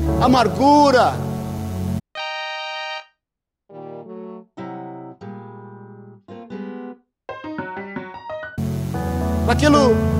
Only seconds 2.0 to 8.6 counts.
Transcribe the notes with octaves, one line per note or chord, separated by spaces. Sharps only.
D#5 G5 A#5
A#2 D#3 G3
F#3 A3
C3 F#3 E4 D#5 F#5
A#2 G3 G#3
A3 A#3 C4 F4
G3 G#3 B3
C5
D#4
F#3
G3
F#3
A#5
D#5
F#6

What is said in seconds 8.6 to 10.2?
para aquilo